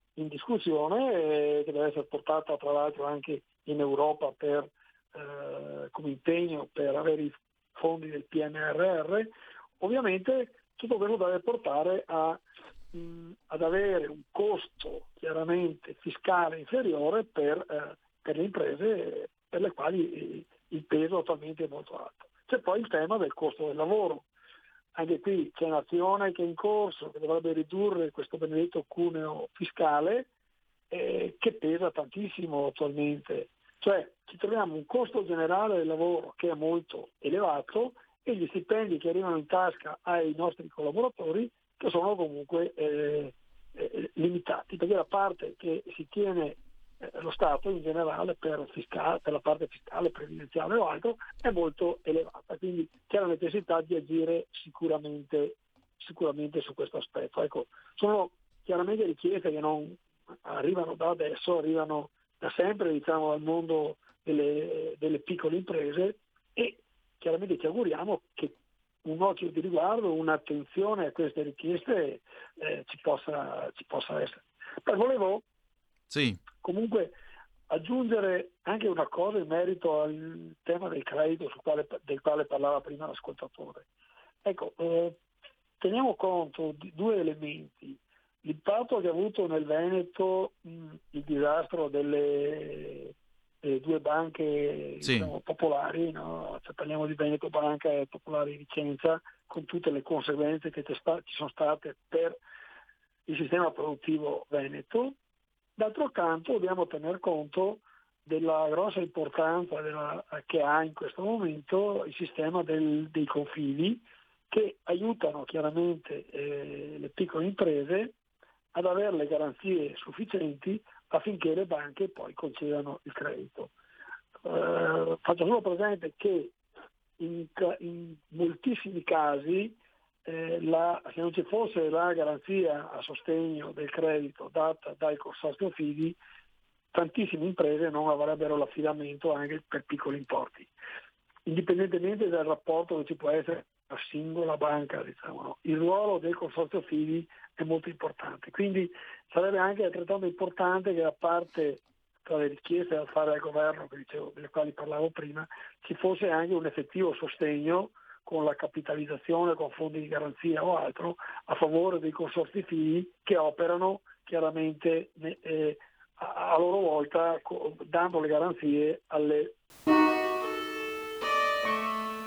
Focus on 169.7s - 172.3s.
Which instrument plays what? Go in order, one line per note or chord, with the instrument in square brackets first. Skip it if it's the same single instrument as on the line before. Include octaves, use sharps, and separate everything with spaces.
[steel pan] D#4 F#5 [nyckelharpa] F#4 G4
[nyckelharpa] A4
D5 D#5
[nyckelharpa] A3 [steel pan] C#6